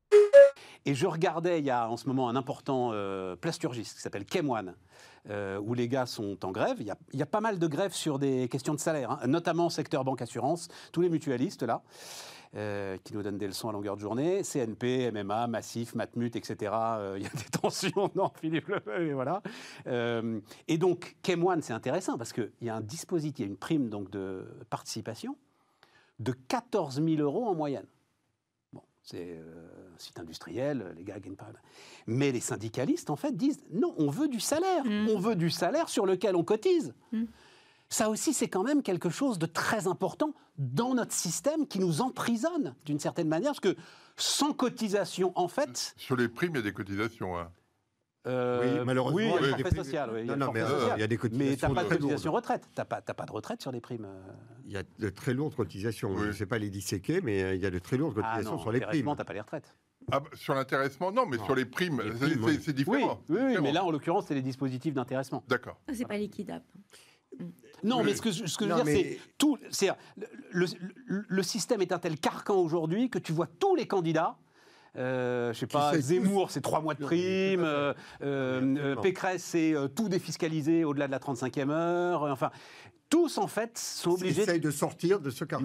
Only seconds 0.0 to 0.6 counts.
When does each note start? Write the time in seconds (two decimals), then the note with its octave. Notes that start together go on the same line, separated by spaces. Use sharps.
0.12 G#4
0.34 C#5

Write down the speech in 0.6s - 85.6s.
Et je regardais, il y a en ce moment un important euh, plasturgiste qui s'appelle Kemwan, euh, où les gars sont en grève. Il y, a, pas mal de grèves sur des questions de salaire, hein, notamment secteur banque-assurance, tous les mutualistes là. Euh, qui nous donnent des leçons à longueur de journée, CNP, MMA, Massif, Matmut, etc. Il y a des tensions, non, Philippe Lefebvre, et voilà. et donc, Kemwan, c'est intéressant parce qu'il y a un dispositif, il y a une prime donc, de participation de 14 000 euros en moyenne. Bon, c'est euh, un site industriel, les gars gagnent pas. Mais les syndicalistes, en fait, disent non, on veut du salaire. Mm. On veut du salaire sur lequel on cotise. Mm. Ça aussi, c'est quand même quelque chose de très important dans notre système qui nous emprisonne d'une certaine manière, parce que sans cotisation, en fait. Sur les primes, il y a des cotisations. Hein. Euh, oui, malheureusement, il y a, il y a des social. Oui, non, non, mais euh, il y a des cotisations. Mais tu n'as pas de cotisation retraite. Tu n'as pas, pas, de retraite sur les primes. Euh. Il y a de très lourdes cotisations. Je ne sais pas les disséquer, mais il y a de très lourdes ah cotisations sur les primes. tu n'as pas les retraites. Ah, bah, sur l'intéressement, non, mais sur les primes, c'est différent. Oui, oui, mais là, en l'occurrence, c'est les dispositifs d'intéressement. D'accord. C'est pas liquidable. Non, mais ce que, ce que je veux dire, c'est tout. Le, le, le, système est un tel carcan aujourd'hui que tu vois tous les candidats euh, je sais pas, Zemmour, c'est trois mois de prime. Euh, euh, Pécresse, c'est tout défiscalisé au-delà de la 35e heure. Enfin, tous, en fait, sont obligés de sortir de ce carcan.